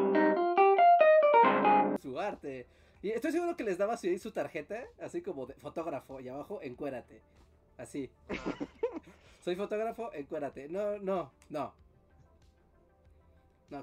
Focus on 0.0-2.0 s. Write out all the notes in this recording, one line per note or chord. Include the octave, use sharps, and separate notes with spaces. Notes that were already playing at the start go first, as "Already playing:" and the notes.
Already playing: G#2 G3 C4
D#4
F4
G4
F5
D#5
D5
A#4
G2 D3 G#3 C4 C5
G#4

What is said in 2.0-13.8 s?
su arte. Y estoy seguro que les daba su, su tarjeta, así como de fotógrafo, y abajo, encuérate. Así. Soy fotógrafo, encuérate. No, no, no. No,